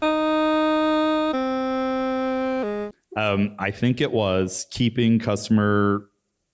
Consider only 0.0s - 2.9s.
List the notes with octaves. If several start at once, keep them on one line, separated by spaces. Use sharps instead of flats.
D#4
C4
G#3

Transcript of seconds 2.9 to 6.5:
Um, I think it was keeping customer,